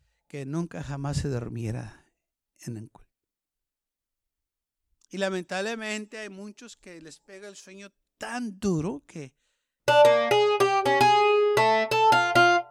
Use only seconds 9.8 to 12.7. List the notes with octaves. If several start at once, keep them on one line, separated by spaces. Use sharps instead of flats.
D4
A#3
G#4
G4
C#4
G#4
A3
A4
F4
F4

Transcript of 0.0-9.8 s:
que nunca jamás se durmiera en el culto. Y lamentablemente hay muchos que les pega el sueño tan duro que